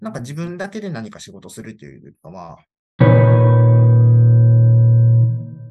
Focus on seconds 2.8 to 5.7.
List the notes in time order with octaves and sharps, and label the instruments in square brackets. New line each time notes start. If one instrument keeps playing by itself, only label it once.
[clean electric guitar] A#2 D#3 D#4 B4 C#5